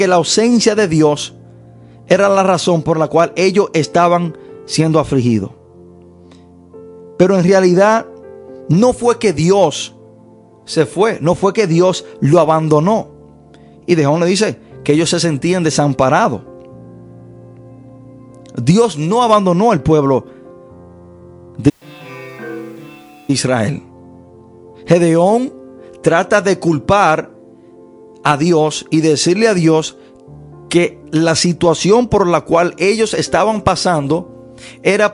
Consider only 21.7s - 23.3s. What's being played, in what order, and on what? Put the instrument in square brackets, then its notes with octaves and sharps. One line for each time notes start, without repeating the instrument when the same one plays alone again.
[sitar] D3 F3
C3 E3
[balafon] A3 E4 A#4
[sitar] D3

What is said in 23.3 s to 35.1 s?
Israel. Gedeón trata de culpar a Dios y decirle a Dios que la situación por la cual ellos estaban pasando era